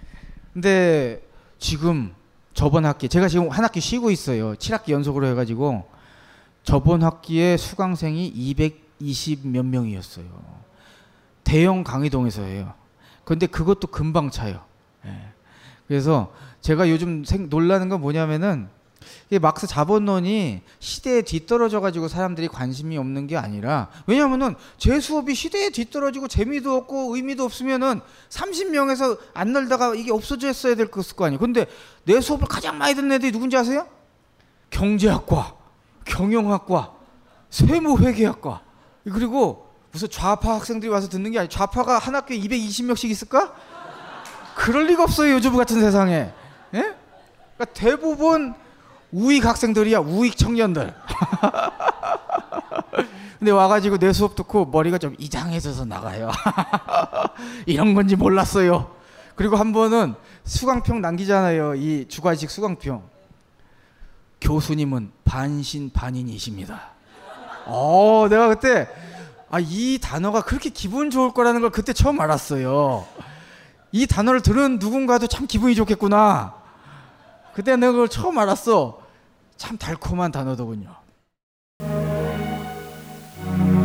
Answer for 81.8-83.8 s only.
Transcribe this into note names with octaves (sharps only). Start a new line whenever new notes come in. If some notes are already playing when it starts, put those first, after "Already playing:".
Already playing: D#2 D#3 G#3
F#5
F#2 D#3 F#3 F#5